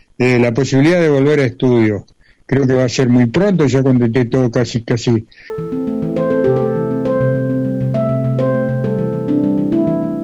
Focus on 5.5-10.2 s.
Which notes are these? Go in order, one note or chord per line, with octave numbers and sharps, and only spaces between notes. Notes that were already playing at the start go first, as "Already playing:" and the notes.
Already playing: A4
E3
C4
A3
E3
E3 C5
C4 A4
C3 G4
A4
A3
E3
C4
G3 C5
C3
C3
C4
G3
C3
A3 E5
C3
C3
C4 C5
A3
C3
G3 A4
E3
E3
C4 D4
G3
E3
A3 E4
E3
E3